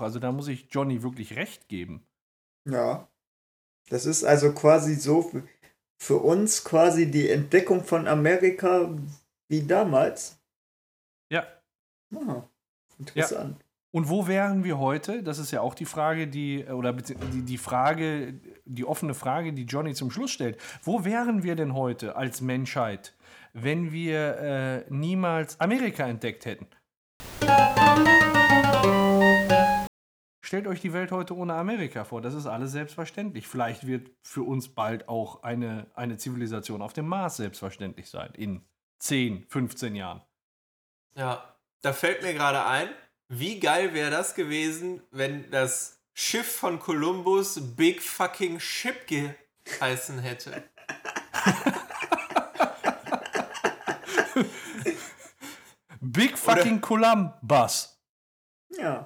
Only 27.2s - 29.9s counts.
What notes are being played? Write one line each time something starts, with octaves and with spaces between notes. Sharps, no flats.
D4
C#4 G#5
C4
C4 A5
D#4
D4
D#4
E4 A#5
D#4
D4 A#5
C#4
C#4
C4
G3
B5
A#5
F#3 G#5